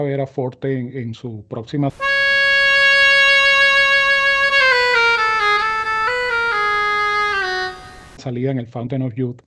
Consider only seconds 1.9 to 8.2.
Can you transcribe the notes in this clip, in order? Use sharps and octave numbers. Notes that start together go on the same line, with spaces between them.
C#5
C#5
C5
B4
A#4
A4
G#4
G#4
A4
A4
B4
A#4
G#4
G4
F#4